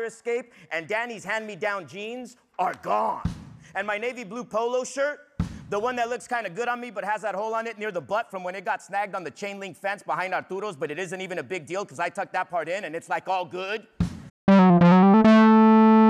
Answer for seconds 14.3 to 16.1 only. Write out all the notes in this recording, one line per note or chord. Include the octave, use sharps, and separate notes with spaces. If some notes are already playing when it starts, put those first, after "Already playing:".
G3
F#3
F3
F3
F#3
G3
A3
A3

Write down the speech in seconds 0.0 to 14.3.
escape, and Danny's hand me down jeans are gone. And my navy blue polo shirt, the one that looks kind of good on me but has that hole on it near the butt from when it got snagged on the chain link fence behind Arturo's, but it isn't even a big deal because I tucked that part in and it's like all good.